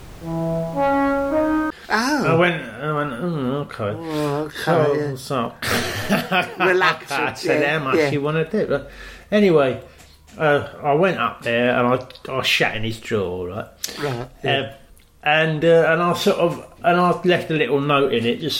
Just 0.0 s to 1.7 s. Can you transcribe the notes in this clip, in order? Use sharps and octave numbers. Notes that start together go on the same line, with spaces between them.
E3
C#4
D#4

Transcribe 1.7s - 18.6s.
I Oh, went, I went, oh, okay. Oh, okay, so, yeah. so Relax I said, yeah, how much yeah. you want to do? But anyway, uh, I went up there and I, I shat in his drawer, right? right. Yeah. And uh, and I sort of and I left a little note in it just